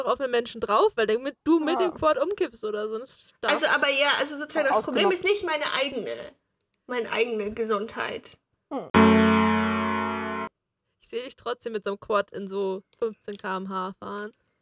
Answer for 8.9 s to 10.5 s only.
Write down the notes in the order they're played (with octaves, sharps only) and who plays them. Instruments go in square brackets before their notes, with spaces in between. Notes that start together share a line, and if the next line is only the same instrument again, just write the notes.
[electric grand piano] F#2 A3